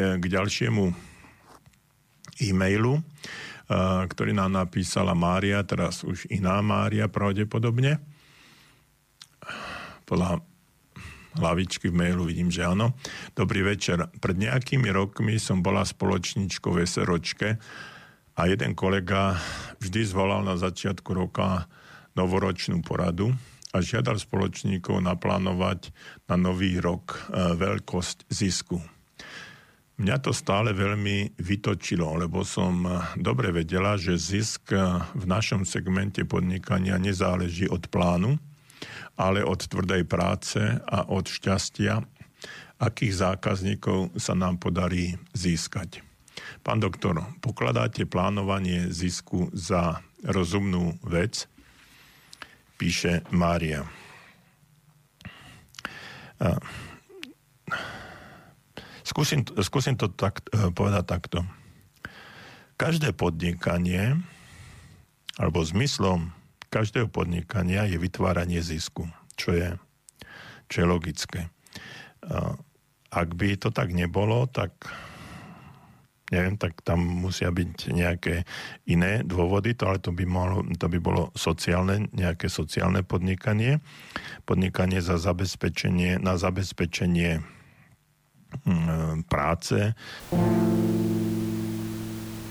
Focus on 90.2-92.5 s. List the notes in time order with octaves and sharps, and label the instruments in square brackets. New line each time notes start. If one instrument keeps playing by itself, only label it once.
[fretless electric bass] A2 F3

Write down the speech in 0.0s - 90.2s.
k ďalšiemu e-mailu, e, ktorý nám napísala Mária, teraz už iná Mária pravdepodobne. Podľa hlavičky v mailu, vidím, že áno. Dobrý večer. Pred nejakými rokmi som bola spoločníčkou v SROčke a jeden kolega vždy zvolal na začiatku roka novoročnú poradu a žiadal spoločníkov naplánovať na nový rok e, veľkosť zisku. Mňa to stále veľmi vytočilo, lebo som e, dobre vedela, že zisk e, v našom segmente podnikania nezáleží od plánu, ale od tvrdej práce a od šťastia, akých zákazníkov sa nám podarí získať. Pán doktor, pokladáte plánovanie zisku za rozumnú vec? Píše Mária. Skúsim, skúsim to tak, e, povedať takto. Každé podnikanie alebo zmyslom každého podnikania je vytváranie zisku, čo je, čo je logické. Ak by to tak nebolo, tak neviem, tak tam musia byť nejaké iné dôvody, to, ale to by, mohlo, to by bolo sociálne, nejaké sociálne podnikanie, podnikanie za zabezpečenie, na zabezpečenie práce